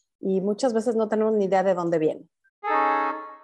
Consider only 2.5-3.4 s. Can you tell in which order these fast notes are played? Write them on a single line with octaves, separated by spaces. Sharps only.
G#4 A4 D#4 C#4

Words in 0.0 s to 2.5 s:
y muchas veces no tenemos ni idea de dónde vienen.